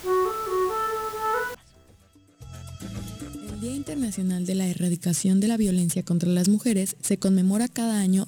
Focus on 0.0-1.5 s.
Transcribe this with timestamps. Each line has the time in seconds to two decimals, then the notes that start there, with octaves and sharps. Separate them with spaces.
0.04 F#4
0.25 A4
0.47 F#4
0.68 A4
0.91 A4
1.12 A4
1.34 B4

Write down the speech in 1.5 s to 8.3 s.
más. Día Internacional de la Erradicación de la Violencia contra las Mujeres se conmemora cada año